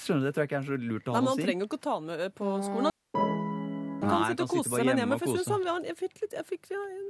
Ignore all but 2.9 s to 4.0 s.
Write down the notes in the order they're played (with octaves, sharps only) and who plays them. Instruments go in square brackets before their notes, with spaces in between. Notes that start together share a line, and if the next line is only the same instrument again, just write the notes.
[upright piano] C#3 E3 G#3 C#4 B5